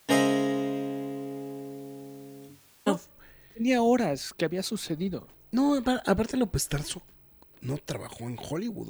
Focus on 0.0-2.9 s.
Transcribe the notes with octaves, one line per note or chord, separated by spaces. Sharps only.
C#3 G#3 A#4 C5 D#5 E5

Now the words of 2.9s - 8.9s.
no? Tenía horas que había sucedido. No, apar- aparte López Tarso no trabajó en Hollywood.